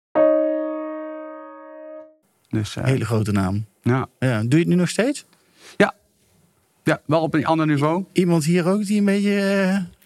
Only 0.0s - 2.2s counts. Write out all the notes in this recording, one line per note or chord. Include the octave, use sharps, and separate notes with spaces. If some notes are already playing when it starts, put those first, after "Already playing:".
D#4 C#5